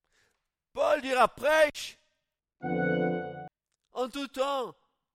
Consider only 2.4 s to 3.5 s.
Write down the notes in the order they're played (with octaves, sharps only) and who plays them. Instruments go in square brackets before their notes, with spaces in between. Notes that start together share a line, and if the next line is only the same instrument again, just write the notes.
[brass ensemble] F2 D3 F3 B3 F#5